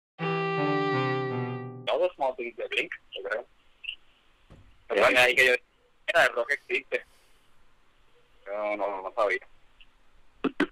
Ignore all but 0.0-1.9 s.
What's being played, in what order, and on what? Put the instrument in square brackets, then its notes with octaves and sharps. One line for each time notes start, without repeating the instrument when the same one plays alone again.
[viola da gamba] E3 [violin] G4
[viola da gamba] D3
C3
B2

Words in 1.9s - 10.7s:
All the Small Things de Blink, yo creo. Pero fue ahí que yo era el rock existe. Yo no, no sabía.